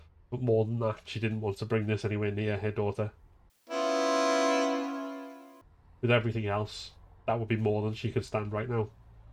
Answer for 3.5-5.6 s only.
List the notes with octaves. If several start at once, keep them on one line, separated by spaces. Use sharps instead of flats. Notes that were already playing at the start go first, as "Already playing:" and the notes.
B3 C#4 E4 F4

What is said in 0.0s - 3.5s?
but more than that, she didn't want to bring this anywhere near her daughter.